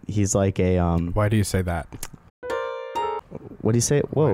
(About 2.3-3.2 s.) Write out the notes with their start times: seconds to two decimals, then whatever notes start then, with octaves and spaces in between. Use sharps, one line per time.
2.43 B4
2.50 A#4 C5 D5
2.95 G#4 A#5
3.02 A4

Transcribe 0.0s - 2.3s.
He's like a um. Why do you say that?